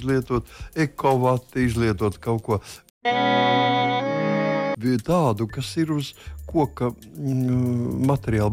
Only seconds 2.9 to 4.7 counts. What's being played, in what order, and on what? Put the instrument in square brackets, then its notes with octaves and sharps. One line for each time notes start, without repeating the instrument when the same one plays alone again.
[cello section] B2 G#3 C#4 [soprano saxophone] B3
[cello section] D#3 G#3 D#4 [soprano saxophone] C#4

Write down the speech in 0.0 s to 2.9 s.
izlietot ekovati, izlietot kaut ko